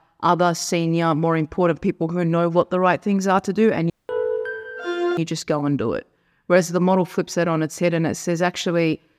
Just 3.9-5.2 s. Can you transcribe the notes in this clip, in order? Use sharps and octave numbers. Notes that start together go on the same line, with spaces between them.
A4 B4
G6
F4 F5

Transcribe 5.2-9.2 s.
you just go and do it. Whereas the model flips that on its head and it says, actually,